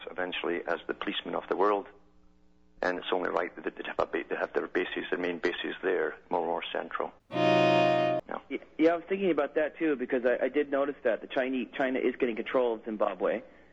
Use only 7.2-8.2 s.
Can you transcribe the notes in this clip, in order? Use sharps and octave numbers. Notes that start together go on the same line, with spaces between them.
C3 F#3 D#4 F4